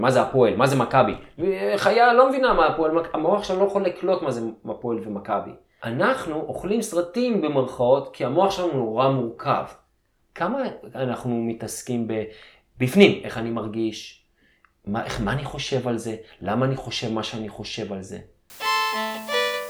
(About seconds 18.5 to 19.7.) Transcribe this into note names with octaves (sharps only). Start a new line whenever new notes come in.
A4 C6
A3
B4 D5